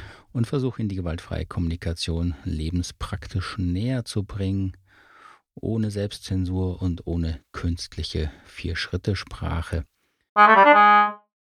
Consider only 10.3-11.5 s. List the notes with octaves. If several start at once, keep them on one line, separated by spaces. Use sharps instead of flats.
G#3
A3
G3
D4
G#3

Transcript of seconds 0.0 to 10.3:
und versuche Ihnen die gewaltfreie Kommunikation lebenspraktisch näher zu bringen, ohne Selbstzensur und ohne künstliche Vier-Schritte-Sprache.